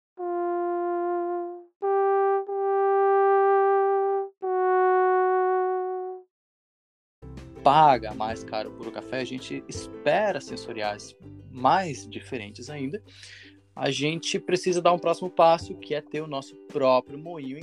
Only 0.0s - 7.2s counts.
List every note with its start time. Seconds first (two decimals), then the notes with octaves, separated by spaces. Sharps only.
0.20 F4
1.83 G4
2.49 G4
4.44 F#4